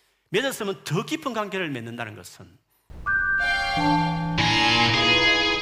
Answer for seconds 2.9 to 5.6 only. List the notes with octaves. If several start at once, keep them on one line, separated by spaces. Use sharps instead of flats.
D6 F#6 G6
C#5 F5 G5
E3 D4 A5
A#2 E4 G#5 A#5 C7
D#4 F4 G#4 B4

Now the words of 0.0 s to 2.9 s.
맺었으면 더 깊은 관계를 맺는다는 것은